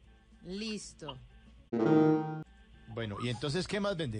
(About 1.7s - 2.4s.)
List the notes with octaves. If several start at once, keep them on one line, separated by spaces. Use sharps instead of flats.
A#2
A2
D#3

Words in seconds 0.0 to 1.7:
Listo.